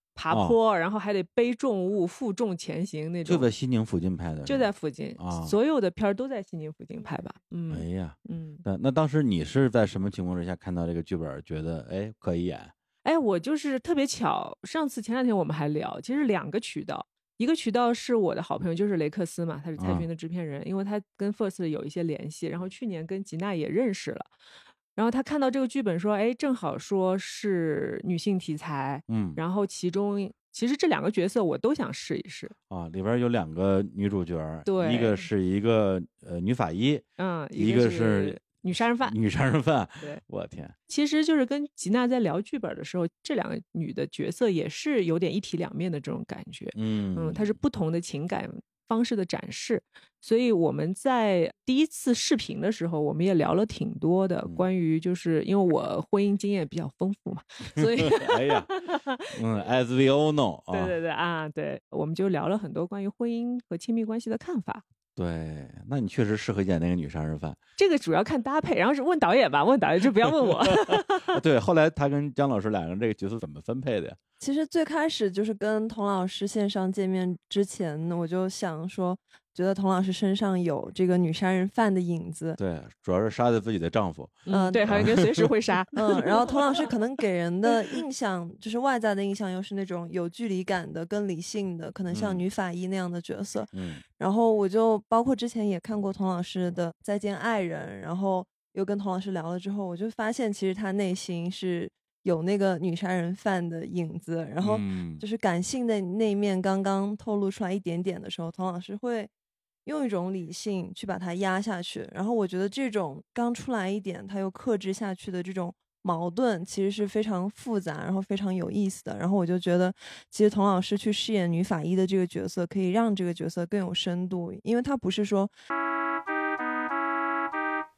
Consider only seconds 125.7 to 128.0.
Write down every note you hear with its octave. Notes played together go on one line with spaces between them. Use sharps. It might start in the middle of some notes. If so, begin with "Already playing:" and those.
Already playing: C#4 E4
D#4 G4
B3 D#4
C#4 E4
D#4 G4